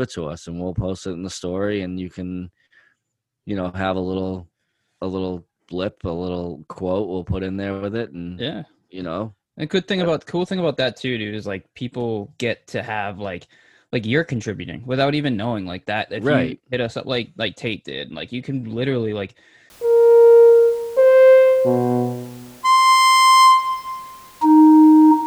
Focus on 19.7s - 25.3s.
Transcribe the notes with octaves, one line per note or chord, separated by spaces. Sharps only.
A#4
C5
B2
C6
D#4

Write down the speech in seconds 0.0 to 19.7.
it to us, and we'll post it in the story, and you can, you know, have a little, a little blip, a little quote we'll put in there with it, and Yeah. you know, The good thing about cool thing about that too, dude, is like people get to have like like you're contributing without even knowing like that. If you Right. hit us up like like Tate did, like you can literally like